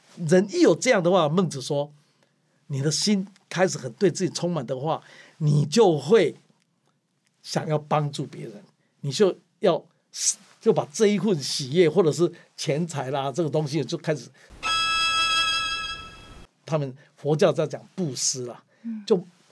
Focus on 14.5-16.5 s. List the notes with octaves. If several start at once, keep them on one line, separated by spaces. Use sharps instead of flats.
E6 G#6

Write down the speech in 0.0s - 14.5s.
人一有这样的话，孟子说，你的心开始很对自己充满的话，你就会想要帮助别人，你就要就把这一份喜悦或者是钱财啦这个东西就开始，